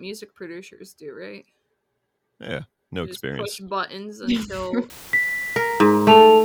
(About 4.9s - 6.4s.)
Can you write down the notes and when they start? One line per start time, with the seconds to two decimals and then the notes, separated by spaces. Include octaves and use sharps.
5.13 B6
5.56 A#4
5.80 G#2
6.07 A3 A4 A5 F7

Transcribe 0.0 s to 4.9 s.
music producers do, right? Yeah, no Just experience. Push buttons until